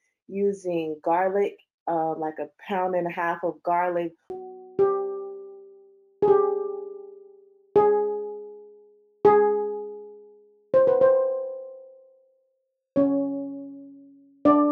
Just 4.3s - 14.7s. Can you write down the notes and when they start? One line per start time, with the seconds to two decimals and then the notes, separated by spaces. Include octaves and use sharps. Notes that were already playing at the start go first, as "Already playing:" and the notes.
Already playing: F#4
4.79 G4
6.22 G#4
6.28 G4
7.76 G#4
9.25 G#4
10.74 C5
10.87 B4
11.01 C5
12.96 C#4 C#5
14.45 D4 D5